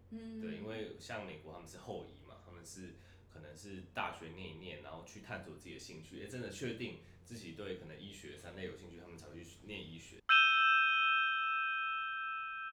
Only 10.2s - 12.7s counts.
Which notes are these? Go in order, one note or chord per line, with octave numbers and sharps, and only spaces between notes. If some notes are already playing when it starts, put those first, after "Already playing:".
E6 G6 D#7 E7 G7